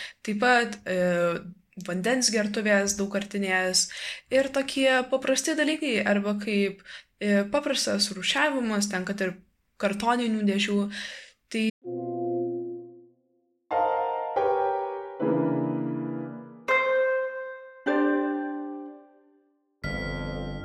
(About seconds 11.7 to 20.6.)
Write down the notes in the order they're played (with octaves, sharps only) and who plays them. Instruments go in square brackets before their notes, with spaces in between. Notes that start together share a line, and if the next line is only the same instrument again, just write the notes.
[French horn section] B2 C4 F4
[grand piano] A#4 C5 D#5 F5 F#5 A5
G4 A#4 B4 C#5 G5 G#5
C#3 E3 A#3 D4 E4 B4
[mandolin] C5 G6
[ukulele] D4 G4 C5 D5
[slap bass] G1 [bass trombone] F2 [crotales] F6 B6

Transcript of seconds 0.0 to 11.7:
taip pat e, vandens gertuvės daugkartinės ir tokie paprasti dalykai, arba kaip e, paprastas rušiavimas, ten kad ir kartoninių dėžių. Tai